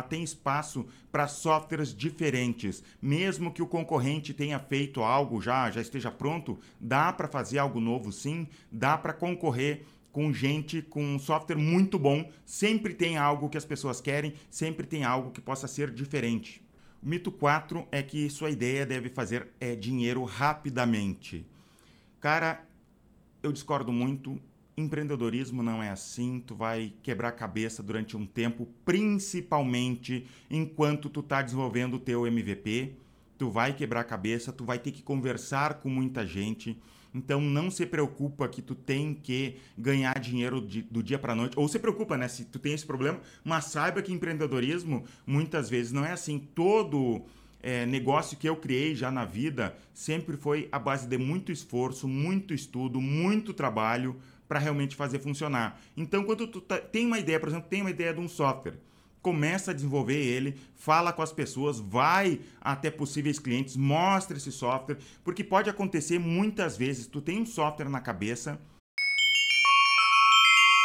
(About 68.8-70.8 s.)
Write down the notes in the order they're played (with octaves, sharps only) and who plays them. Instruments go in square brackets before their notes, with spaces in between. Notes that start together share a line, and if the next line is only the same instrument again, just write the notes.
[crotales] C#7
G7
F7
D7
C#6
D7
E6
D#7
G7
C7
F7